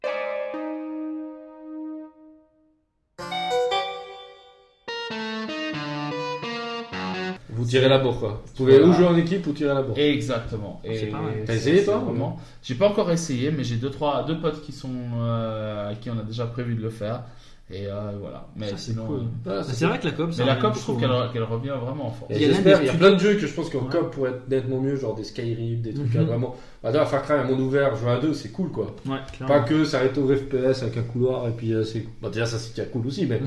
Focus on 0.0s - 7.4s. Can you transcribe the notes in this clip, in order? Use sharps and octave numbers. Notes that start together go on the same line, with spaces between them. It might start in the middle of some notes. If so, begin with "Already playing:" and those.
C5 D5 D#5 G#5
D#4
F3 D4
F#5
B4
G4 C#5
A#4
A3
D#4
D3
B4
A#3
F#2
F#3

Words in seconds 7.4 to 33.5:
Vous tirez la bourre, quoi. Vous pouvez ou jouer en équipe ou tirer la bourre. exactement. Et pas mal. T'as essayé, toi, vraiment... J'ai pas encore essayé, mais j'ai deux trois deux potes qui sont euh, à qui on a déjà prévu de le faire. Et euh, voilà. Mais Ça, c'est cool. euh, Voilà, c'est vrai que la COP, Mais la COP, je trouve qu'elle hein. qu'elle revient vraiment en force. Il y a même j'espère, des il y a studios- plein de jeux que je pense qu'en Ouais. COP pourraient être nettement mieux, genre des Skyrim, des trucs Mhm. vraiment. Bah, d'ailleurs, Far Cry à monde ouvert, jouer à deux, c'est cool quoi. Ouais, Pas que ça arrête au FPS avec un couloir et puis euh, c'est. Bah, déjà, ça c'est déjà cool aussi, mais Mhm.